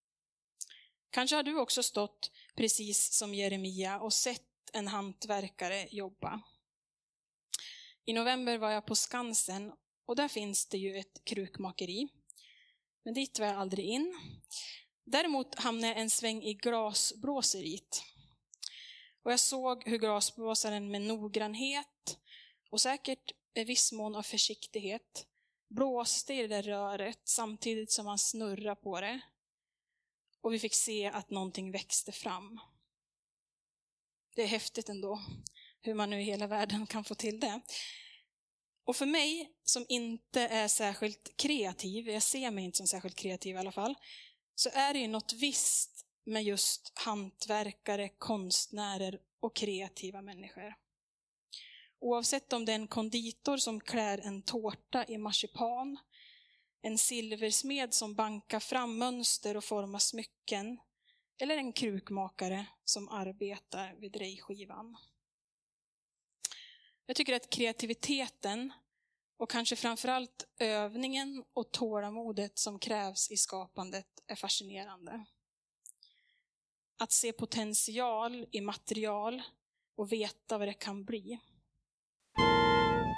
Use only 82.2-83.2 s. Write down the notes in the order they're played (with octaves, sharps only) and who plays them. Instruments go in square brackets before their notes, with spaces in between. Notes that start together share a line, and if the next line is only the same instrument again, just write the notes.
[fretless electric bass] B1 E2 A2 [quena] A#4 [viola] A5 [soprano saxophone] C6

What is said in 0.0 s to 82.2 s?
Kanske har du också stått precis som Jeremia och sett en hantverkare jobba. I november var jag på Skansen och där finns det ju ett krukmakeri. Men dit var jag aldrig in. Däremot hamnade jag en sväng i glasblåseriet. Och jag såg hur glasblåsaren med noggrannhet och säkert en viss mån av försiktighet blåste i det där röret samtidigt som han snurrade på det. Och vi fick se att någonting växte fram. Det är häftigt ändå, hur man nu i hela världen kan få till det. Och för mig som inte är särskilt kreativ, jag ser mig inte som särskilt kreativ i alla fall, så är det ju något visst med just hantverkare, konstnärer och kreativa människor. Oavsett om det är en konditor som klär en tårta i marsipan, en silversmed som bankar fram mönster och formar smycken, eller en krukmakare som arbetar vid drejskivan. Jag tycker att kreativiteten och kanske framförallt övningen och tålamodet som krävs i skapandet är fascinerande. Att se potential i material och veta vad det kan bli.